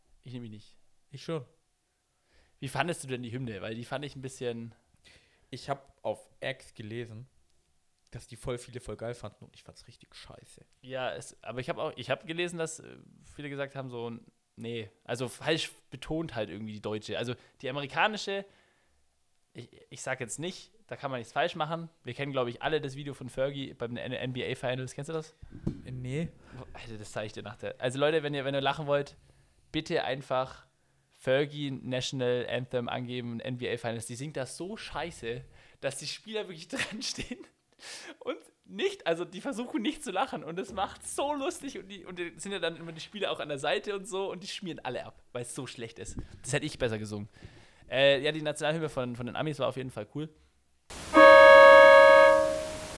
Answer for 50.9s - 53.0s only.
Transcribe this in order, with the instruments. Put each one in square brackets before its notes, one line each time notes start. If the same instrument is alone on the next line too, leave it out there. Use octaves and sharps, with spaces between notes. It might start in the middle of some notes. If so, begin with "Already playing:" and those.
[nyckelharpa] D#4 C#5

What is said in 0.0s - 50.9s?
Ich nämlich nicht. ich schon. Wie fandest du denn die Hymne? Weil die fand ich ein bisschen. Ich habe auf X gelesen, dass die voll viele voll geil fanden und ich fand's richtig scheiße. Ja, es, aber ich habe auch, ich habe gelesen, dass äh, viele gesagt haben, so, nee, also falsch betont halt irgendwie die deutsche. Also die amerikanische, ich, ich sag jetzt nicht, da kann man nichts falsch machen. Wir kennen, glaube ich, alle das Video von Fergie beim NBA Finals. Kennst du das? Nee. Alter, das zeige ich dir nach der. Also Leute, wenn ihr, wenn ihr lachen wollt, bitte einfach Fergie National Anthem angeben, NBA Finals. Die singt das so scheiße, dass die Spieler wirklich dran stehen und nicht, also die versuchen nicht zu lachen und es macht so lustig und die, und die sind ja dann immer die Spieler auch an der Seite und so und die schmieren alle ab, weil es so schlecht ist. Das hätte ich besser gesungen. Äh, ja, die Nationalhymne von, von den Amis war auf jeden Fall cool